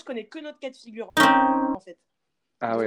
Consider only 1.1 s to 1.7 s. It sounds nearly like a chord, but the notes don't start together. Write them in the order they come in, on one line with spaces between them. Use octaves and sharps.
D#4 C#4 C4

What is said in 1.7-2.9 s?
en fait. Ah oui,